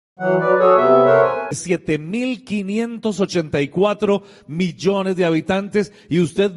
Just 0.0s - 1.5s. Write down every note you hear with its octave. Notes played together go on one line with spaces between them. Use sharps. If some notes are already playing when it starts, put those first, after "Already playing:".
E3 F#3 F#5
F#3 B4 D5
F#4 G#4 A4 C#5
C3 B3 E5
A4 A#4 C5 C#5 E5 F#5
G#5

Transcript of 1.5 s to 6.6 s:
7.584 millones de habitantes, y usted